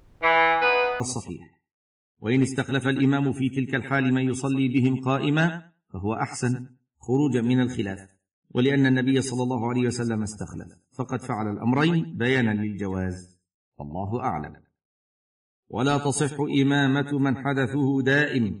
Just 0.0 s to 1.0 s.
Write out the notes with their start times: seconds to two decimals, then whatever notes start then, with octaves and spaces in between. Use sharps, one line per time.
0.23 E3
0.61 B3 D#4 B4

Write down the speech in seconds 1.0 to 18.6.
الصحيح. وإن استخلف الإمام في تلك الحال من يصلي بهم قائما فهو أحسن خروجا من الخلاف. ولأن النبي صلى الله عليه وسلم استخلف. فقد فعل الأمرين بيانا للجواز. والله أعلم. ولا تصح إمامة من حدثه دائم